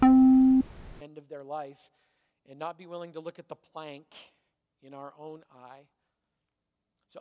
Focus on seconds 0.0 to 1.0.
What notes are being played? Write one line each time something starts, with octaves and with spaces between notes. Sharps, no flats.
C4